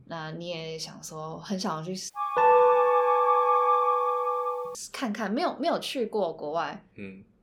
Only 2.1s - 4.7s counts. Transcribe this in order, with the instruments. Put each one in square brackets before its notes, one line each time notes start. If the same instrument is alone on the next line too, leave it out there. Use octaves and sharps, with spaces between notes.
[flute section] G#5 C#6 D6
[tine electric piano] B4 A5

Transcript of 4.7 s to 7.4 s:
看看，没有没有去过国外，嗯。